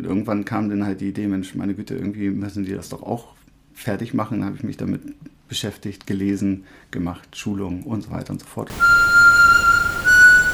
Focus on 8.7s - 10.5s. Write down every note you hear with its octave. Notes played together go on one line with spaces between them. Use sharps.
F6
F#6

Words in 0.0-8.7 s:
Und irgendwann kam dann halt die Idee, Mensch, meine Güte, irgendwie müssen die das doch auch fertig machen. Dann habe ich mich damit beschäftigt, gelesen, gemacht, Schulungen und so weiter und so fort.